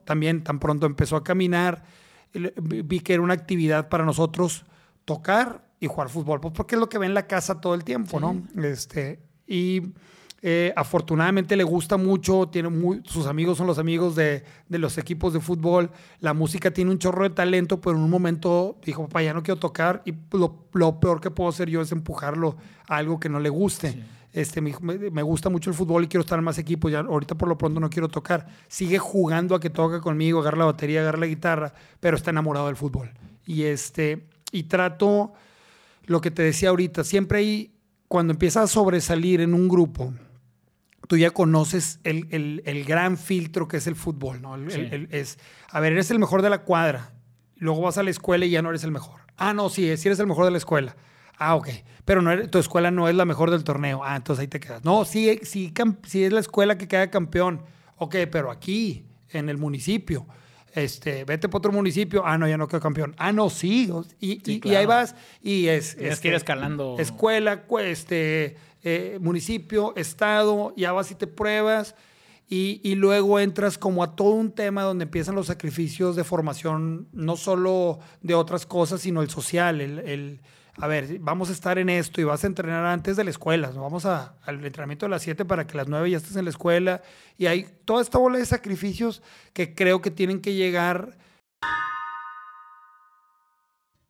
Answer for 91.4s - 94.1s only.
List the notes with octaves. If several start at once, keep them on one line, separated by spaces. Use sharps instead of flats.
A#5 C6 D#6 F#6 G#6 A6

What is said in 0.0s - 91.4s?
También tan pronto empezó a caminar, vi que era una actividad para nosotros tocar y jugar fútbol, pues porque es lo que ve en la casa todo el tiempo, ¿no? Este, y eh, afortunadamente le gusta mucho, tiene sus amigos son los amigos de, los equipos de fútbol, la música tiene un chorro de talento, pero en un momento dijo, papá, ya no quiero tocar y lo, peor que puedo hacer yo es empujarlo a algo que no le guste. Este, me, me, gusta mucho el fútbol y quiero estar en más equipos, ya ahorita por lo pronto no quiero tocar. Sigue jugando a que toque conmigo, agarra la batería, agarra la guitarra, pero está enamorado del fútbol. Y, este, y trato, lo que te decía ahorita, siempre hay cuando empiezas a sobresalir en un grupo, tú ya conoces el, gran filtro que es el fútbol, ¿no? es, a ver, eres el mejor de la cuadra, luego vas a la escuela y ya no eres el mejor. Ah, no, sí, sí eres el mejor de la escuela. Ah, ok. Pero no tu escuela no es la mejor del torneo. Ah, entonces ahí te quedas. No, sí, sí, sí es la escuela que queda campeón. Ok, pero aquí, en el municipio este, vete para otro municipio, ah, no, ya no quedo campeón. Ah, no, sí, y, ahí vas y es... es que ir este, escalando. Escuela, este, eh, municipio, estado, ya vas y te pruebas Y, y, luego entras como a todo un tema donde empiezan los sacrificios de formación, no solo de otras cosas, sino el social, el, el a ver, vamos a estar en esto y vas a entrenar antes de la escuela, vamos a, al entrenamiento de las 7 para que a las 9 ya estés en la escuela. Y hay toda esta bola de sacrificios que creo que tienen que llegar